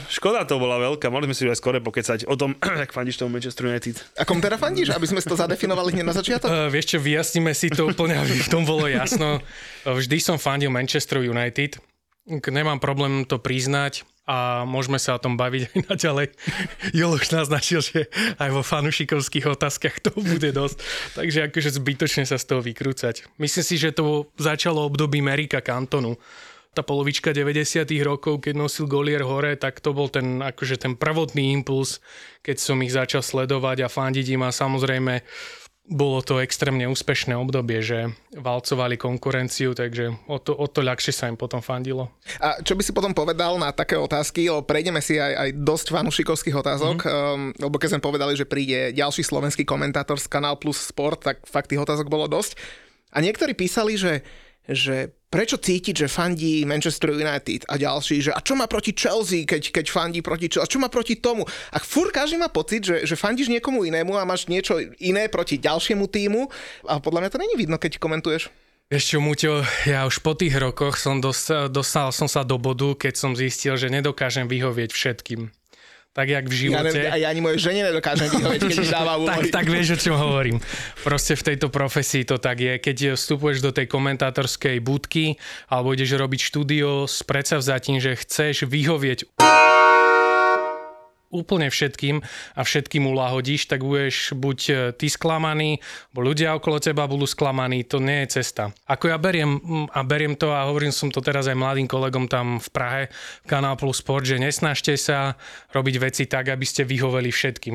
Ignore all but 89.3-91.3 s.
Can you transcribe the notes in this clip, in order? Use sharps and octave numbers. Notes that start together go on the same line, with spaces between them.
D#4 F#4 A#4